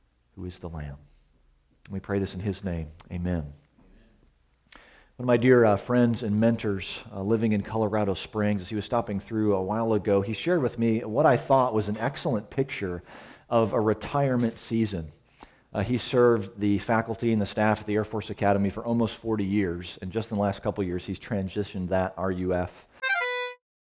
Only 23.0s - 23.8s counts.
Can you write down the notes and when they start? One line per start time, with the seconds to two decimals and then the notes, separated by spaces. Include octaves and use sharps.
23.03 C5
23.09 G5
23.15 F5
23.21 B4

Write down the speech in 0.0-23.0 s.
who is the Lamb. We pray this in his name. Amen. One of my dear uh, friends and mentors uh, living in Colorado Springs, as he was stopping through a while ago, he shared with me what I thought was an excellent picture of a retirement season. Uh, he served the faculty and the staff at the Air Force Academy for almost 40 years, and just in the last couple years, he's transitioned that RUF